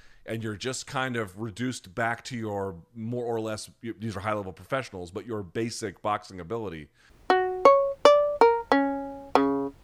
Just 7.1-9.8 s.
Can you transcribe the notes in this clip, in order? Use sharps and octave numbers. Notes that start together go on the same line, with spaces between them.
F#4
C#5
D5
A#4
C#4
C#3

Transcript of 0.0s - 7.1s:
and you're just kind of reduced back to your more or less these are high level professionals, but your basic boxing ability.